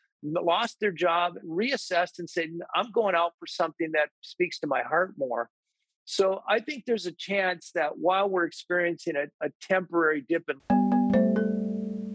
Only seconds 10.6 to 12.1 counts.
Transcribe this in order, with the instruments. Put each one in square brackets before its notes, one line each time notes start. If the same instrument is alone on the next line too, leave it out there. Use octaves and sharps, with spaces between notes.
[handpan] G3 [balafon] B3
[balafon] B3
[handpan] G3
[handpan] A3 [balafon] C5
[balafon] A4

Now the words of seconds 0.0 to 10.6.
lost their job, reassessed, and said, I'm going out for something that speaks to my heart more. So I think there's a chance that while we're experiencing a, a temporary dip in